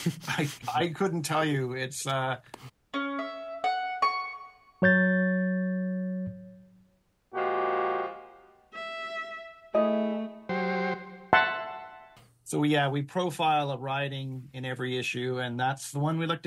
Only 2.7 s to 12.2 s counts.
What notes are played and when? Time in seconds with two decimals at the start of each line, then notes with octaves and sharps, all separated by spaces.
2.94 C#4
3.19 E5
3.64 F#5
4.02 C#6
4.82 F#3 C#5 G6 A6
7.34 A#2 F3 G#3 F#4 G4
8.74 E5
9.74 A3 E4 G#4 D#5
10.49 F#3 G4 C5
11.33 E5 F#5 A5 C6